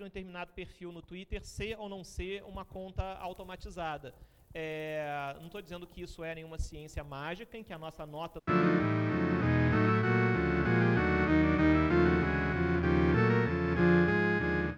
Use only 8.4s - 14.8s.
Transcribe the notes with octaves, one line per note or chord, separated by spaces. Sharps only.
F#2 D3 F3 A3 E4
D#4
A2 E3 G3
F2 C#3 F#3 A3
E2 B2 G#3 D#4
A2 F#3 A3 D#4
E4
A#2 F#3 A3 F#4
D2 C#3 F3 A3
A#2 F3 G#3 F#4
G4
D#2 D3 F#3 A3 F#4
D#2 D#3 F#3 D#4
D4
D#2 D#3 G3 D#4
E4
D#2 C#3 F3 A3 F4
F#4
D2 C#3 E3 G#3
E2 C#3 F3
D#2 C#3 F3 G4
A#2 F#3 A3 A4
A#4
E2 C#3 F3 A4
F2 D3 F3 G#4
G#2 F3 G#3
D#2 D3 F3 G#3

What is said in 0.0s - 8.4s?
um determinado perfil no Twitter ser ou não ser uma conta automatizada. É, não estou dizendo que isso é nenhuma ciência mágica, em que a nossa nota